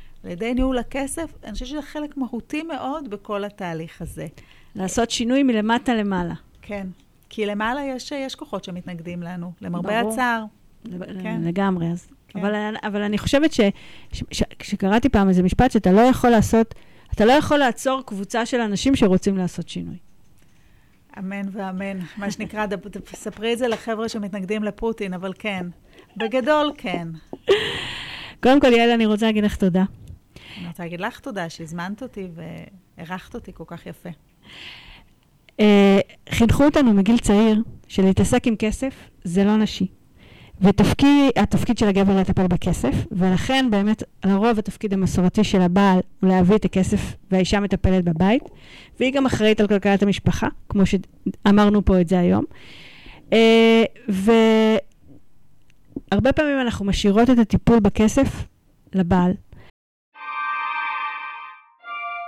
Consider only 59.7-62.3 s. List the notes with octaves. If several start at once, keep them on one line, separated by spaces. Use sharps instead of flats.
A5 A#5 C6 D6 D#6 G6
F5 D6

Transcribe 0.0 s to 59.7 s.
על ידי ניהול הכסף, אני חושבת שזה חלק מהותי מאוד בכל התהליך הזה. לעשות שינוי מלמטה למעלה. כן. כי למעלה יש, יש כוחות שמתנגדים לנו, למרבה ברור. הצער. כן. לגמרי. אז. כן. אבל, אבל אני חושבת ש, ש, ש, שקראתי פעם איזה משפט שאתה לא יכול לעשות, אתה לא יכול לעצור קבוצה של אנשים שרוצים לעשות שינוי. אמן ואמן. מה שנקרא, ספרי את זה לחבר'ה שמתנגדים לפוטין, אבל כן. בגדול, כן. קודם כל, יעל, אני רוצה להגיד לך תודה. אני רוצה להגיד לך תודה שהזמנת אותי ואירחת אותי כל כך יפה. אה, חינכו אותנו מגיל צעיר שלהתעסק עם כסף זה לא נשי. והתפקיד של הגבר לטפל בכסף, ולכן באמת לרוב התפקיד המסורתי של הבעל הוא להביא את הכסף והאישה מטפלת בבית, והיא גם אחראית על כלכלת המשפחה, כמו שאמרנו פה את זה היום. אה, והרבה פעמים אנחנו משאירות את הטיפול בכסף לבעל.